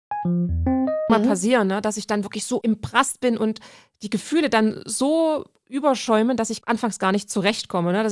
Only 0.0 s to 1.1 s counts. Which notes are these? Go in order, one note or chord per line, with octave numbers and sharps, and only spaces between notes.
G#5
F3
E2
C4
D#5